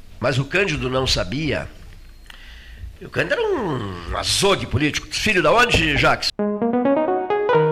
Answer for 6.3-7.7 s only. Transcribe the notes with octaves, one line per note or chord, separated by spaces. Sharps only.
G#3
A#3
B3
C#4
D#4
F#4
G#4
B4
D#3 A#4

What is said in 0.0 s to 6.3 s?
mas o Cândido não sabia, o Cândido era um azogue político. Filho da onde, Jacques?